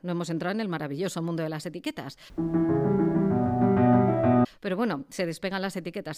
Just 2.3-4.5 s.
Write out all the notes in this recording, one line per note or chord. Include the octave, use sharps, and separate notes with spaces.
E3
E3
C#3
G3
E3
G3
B2
B2
G3
B2
G3
E4
B2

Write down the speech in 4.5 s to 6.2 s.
Pero bueno, se despegan las etiquetas.